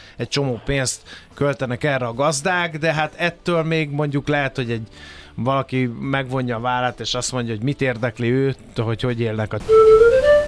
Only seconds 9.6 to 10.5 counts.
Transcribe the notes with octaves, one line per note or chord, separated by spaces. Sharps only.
A4
A4
A#4
C5
D5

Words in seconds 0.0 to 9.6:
egy csomó pénzt költenek erre a gazdák, de hát ettől még mondjuk lehet, hogy egy valaki megvonja a vállát, és azt mondja, hogy mit érdekli őt, hogy hogy élnek a